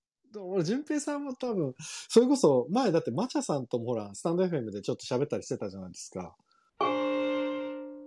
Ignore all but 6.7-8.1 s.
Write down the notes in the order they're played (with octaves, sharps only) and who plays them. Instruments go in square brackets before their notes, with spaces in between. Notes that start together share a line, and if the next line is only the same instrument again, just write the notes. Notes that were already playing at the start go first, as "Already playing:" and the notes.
[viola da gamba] D4 A#4 C5 [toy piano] G#4 G#5 C#6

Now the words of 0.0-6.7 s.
も俺、淳平さんも多分、それこそ、前だって、マチャさんともほら、スタンド FM でちょっと喋ったりしてたじゃないですか。